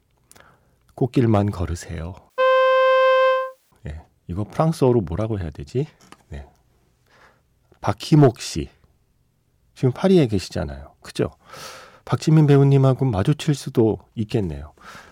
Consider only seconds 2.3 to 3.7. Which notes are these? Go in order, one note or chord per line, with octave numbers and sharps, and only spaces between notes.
C5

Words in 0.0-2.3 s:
꽃길만 걸으세요.